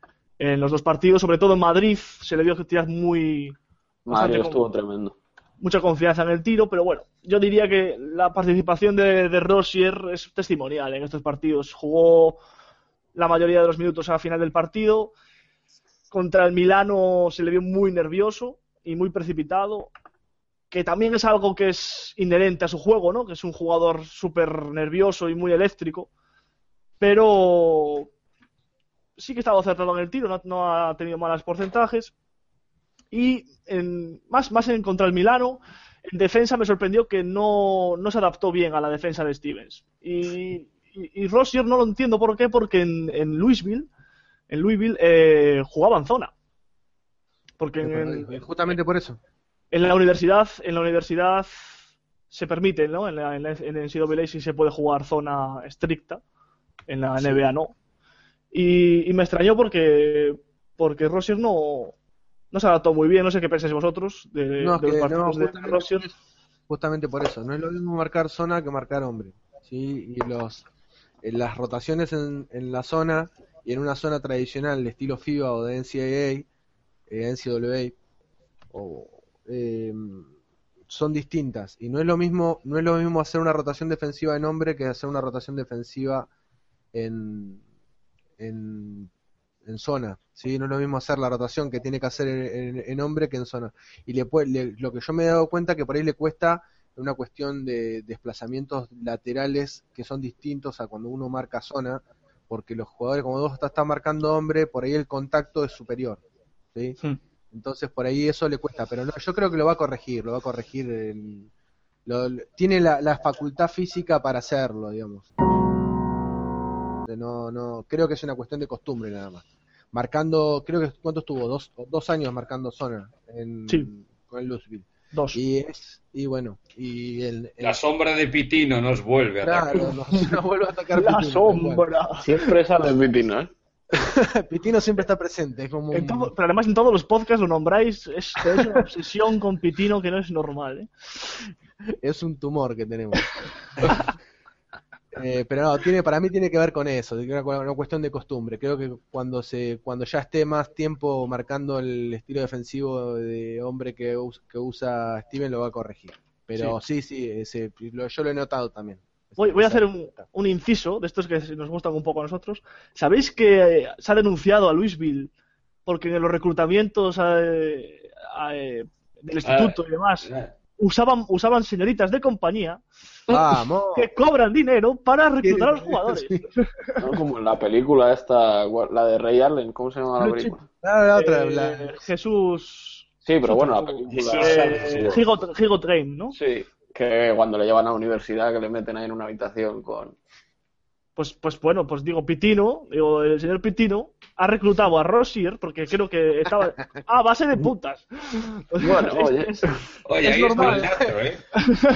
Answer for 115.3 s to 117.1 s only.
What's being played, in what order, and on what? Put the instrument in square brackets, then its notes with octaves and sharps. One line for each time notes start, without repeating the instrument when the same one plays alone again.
[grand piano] C#2 B2 F#3 A#5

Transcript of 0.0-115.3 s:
en, los dos partidos, sobre todo en Madrid, se le vio que tirar muy. Madrid estuvo tremendo mucha confianza en el tiro, pero bueno, yo diría que la participación de, de Rosier es testimonial en estos partidos. Jugó la mayoría de los minutos a final del partido. Contra el Milano se le vio muy nervioso y muy precipitado, que también es algo que es inherente a su juego, ¿no? Que es un jugador súper nervioso y muy eléctrico, pero sí que estaba acertado en el tiro, no, no ha tenido malos porcentajes y en, más, más en contra el Milano, en defensa me sorprendió que no, no se adaptó bien a la defensa de Stevens. Y, y, Rossier no lo entiendo por qué, porque en, en Louisville, en Louisville eh, jugaba en zona. Porque justamente por eso. En la universidad, en la universidad se permite, ¿no? En, la, en, en NCAA sí se puede jugar zona estricta, en la NBA no. Y, y me extrañó porque porque Rossier no, no se adaptó muy bien, no sé qué pensáis vosotros de, no, los partidos justamente, justamente por eso, no es lo mismo marcar zona que marcar hombre, ¿sí? Y los las rotaciones en, en la zona y en una zona tradicional de estilo FIBA o de NCAA, eh, NCAA o, eh, son distintas. Y no es lo mismo no es lo mismo hacer una rotación defensiva en hombre que hacer una rotación defensiva en, en en zona, ¿sí? No es lo mismo hacer la rotación que tiene que hacer en, hombre que en zona. Y le, lo que yo me he dado cuenta que por ahí le cuesta una cuestión de desplazamientos laterales que son distintos a cuando uno marca zona, porque los jugadores como dos están marcando hombre, por ahí el contacto es superior, ¿sí? Entonces por ahí eso le cuesta, pero no, yo creo que lo va a corregir, lo va a corregir tiene la, la, facultad física para hacerlo, digamos.